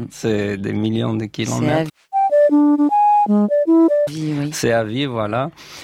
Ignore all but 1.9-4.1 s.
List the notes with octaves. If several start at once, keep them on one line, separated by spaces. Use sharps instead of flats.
G5
D5
D4
D4
G#5
G#3
D5
E4
D5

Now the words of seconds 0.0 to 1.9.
c'est des millions de C'est à kilomètres.